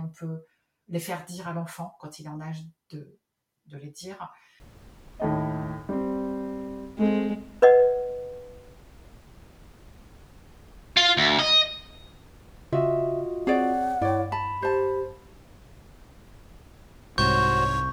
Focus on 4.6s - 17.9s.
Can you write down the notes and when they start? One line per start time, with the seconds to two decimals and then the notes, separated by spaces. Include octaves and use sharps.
5.20 D#2 A2 D#5
5.89 G3 C4
6.99 G#3 A3 C4
7.62 B4 D5 D#5 F#5
10.97 F4
11.17 D2
11.39 D#5
12.73 C#3 F4 F#4 D#5 E5
13.47 C4 G#4 C#5 D5 F#5
14.02 G2 E4 C#5 D5
14.32 A5 B5
14.62 G4 C5 A5
17.18 C2 G#2 F#4 C5 C#5 C#6 G6